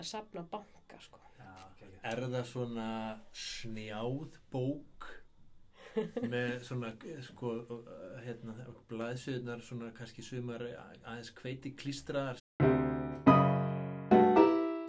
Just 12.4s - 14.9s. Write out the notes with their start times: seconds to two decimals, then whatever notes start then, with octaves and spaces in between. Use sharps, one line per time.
12.60 D2 C3
13.26 F#2 C#3 D#5 B5 D#6
14.11 G2 A3 F#4
14.36 E4 G4 E5 A#5 D6